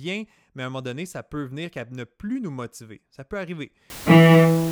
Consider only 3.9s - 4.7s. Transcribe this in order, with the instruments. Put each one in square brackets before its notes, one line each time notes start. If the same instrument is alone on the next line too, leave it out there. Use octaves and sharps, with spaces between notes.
[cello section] E3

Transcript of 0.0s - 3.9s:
bien, mais à un moment donné, ça peut venir qu'à ne plus nous motiver. Ça peut arriver.